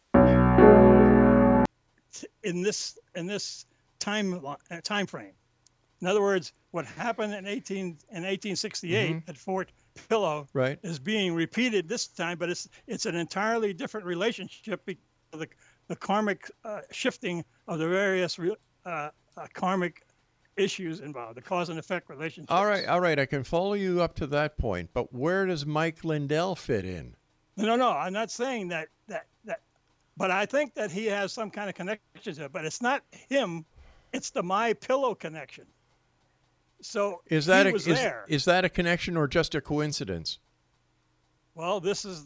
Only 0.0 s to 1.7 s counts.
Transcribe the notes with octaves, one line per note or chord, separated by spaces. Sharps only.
B1
B2 G#3